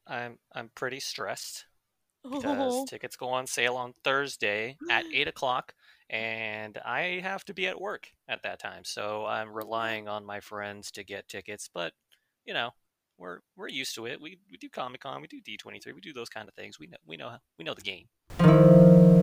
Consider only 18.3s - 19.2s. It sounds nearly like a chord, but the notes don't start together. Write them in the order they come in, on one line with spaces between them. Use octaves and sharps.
F3 D#3 E4